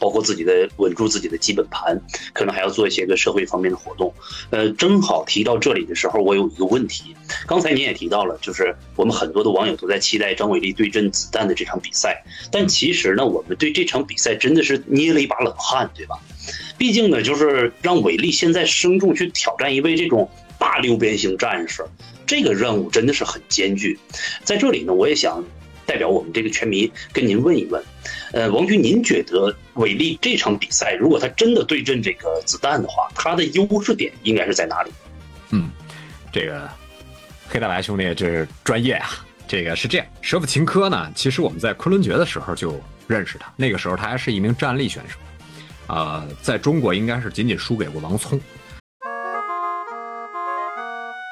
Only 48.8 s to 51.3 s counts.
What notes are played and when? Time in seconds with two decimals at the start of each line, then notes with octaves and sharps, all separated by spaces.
49.01 C5
49.05 A#3 C#5
49.24 F#4
49.33 G#4
49.48 F4
49.62 G#4
49.87 A#4
49.90 A#3 G#4
50.34 F4
50.47 C#5
50.57 D#5
50.67 F5
50.76 A#3 F#5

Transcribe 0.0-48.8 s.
包括自己的稳住自己的基本盘，可能还要做一些个社会方面的活动。呃，正好提到这里的时候，我有一个问题。刚才您也提到了，就是我们很多的网友都在期待张伟丽对阵子弹的这场比赛，但其实呢，我们对这场比赛真的是捏了一把冷汗，对吧？毕竟呢，就是让伟丽现在生重去挑战一位这种大六边形战士。这个任务真的是很艰巨，在这里呢，我也想代表我们这个全民跟您问一问，呃，王军，您觉得伟力这场比赛，如果他真的对阵这个子弹的话，他的优势点应该是在哪里？嗯，这个黑大白兄弟这是专业啊，这个是这样，舍甫琴科呢，其实我们在昆仑决的时候就认识他，那个时候他还是一名站立选手，呃，在中国应该是仅仅输给过王聪，